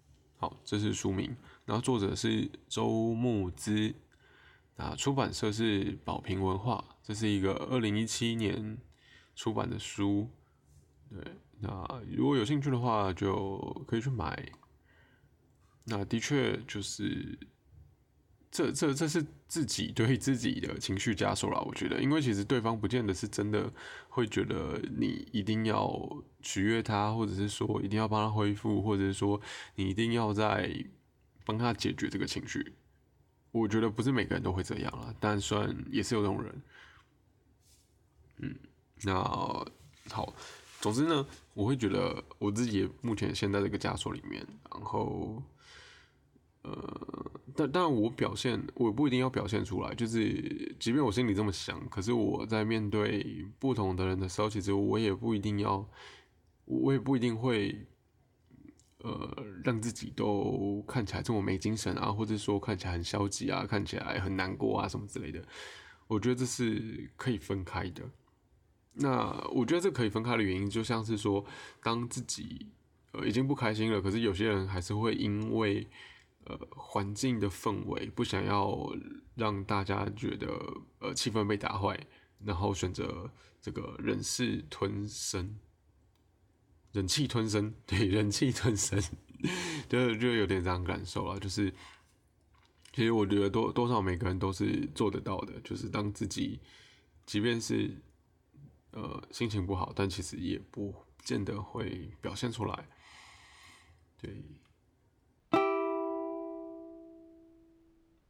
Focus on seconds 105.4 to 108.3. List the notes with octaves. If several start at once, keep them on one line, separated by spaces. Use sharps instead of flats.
E4 G4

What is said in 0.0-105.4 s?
好，这是书名，然后作者是周木之，啊，出版社是宝瓶文化，这是一个二零一七年出版的书，对。那如果有兴趣的话，就可以去买。那的确就是，这这这是自己对自己的情绪枷锁了。我觉得，因为其实对方不见得是真的会觉得你一定要取悦他，或者是说一定要帮他恢复，或者是说你一定要在帮他解决这个情绪。我觉得不是每个人都会这样了，但算也是有这种人。嗯，那，总之呢，我会觉得我自己目前陷在这个枷锁里面，然后，呃，但但我表现，我不一定要表现出来，就是即便我心里这么想，可是我在面对不同的人的时候，其实我也不一定要，我也不一定会。呃，让自己都看起来这么没精神啊，或者说看起来很消极啊，看起来很难过啊，什么之类的，我觉得这是可以分开的。那我觉得这可以分开的原因，就像是说，当自己呃已经不开心了，可是有些人还是会因为呃环境的氛围，不想要让大家觉得呃气氛被打坏，然后选择这个忍气吞声。忍气吞声，对，忍气吞声，就就有点这样感受了。就是，其实我觉得多多少每个人都是做得到的。就是当自己，即便是呃心情不好，但其实也不见得会表现出来。对，